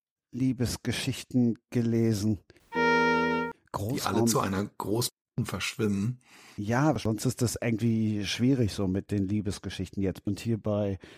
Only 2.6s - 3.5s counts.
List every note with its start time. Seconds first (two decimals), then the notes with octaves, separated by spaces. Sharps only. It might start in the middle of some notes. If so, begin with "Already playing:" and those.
2.75 E2 A#4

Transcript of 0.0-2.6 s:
Liebesgeschichten gelesen.